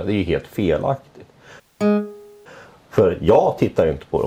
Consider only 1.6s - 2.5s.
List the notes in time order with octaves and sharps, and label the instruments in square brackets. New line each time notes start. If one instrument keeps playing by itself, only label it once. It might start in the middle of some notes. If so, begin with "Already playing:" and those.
[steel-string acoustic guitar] G#3